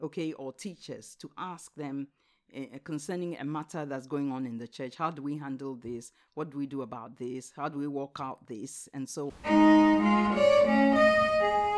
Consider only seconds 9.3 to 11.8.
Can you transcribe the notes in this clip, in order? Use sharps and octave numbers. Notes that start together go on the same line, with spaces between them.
G#3 D#4
G#3 F4
C#5 D5
A3 C#4
D#5
G#4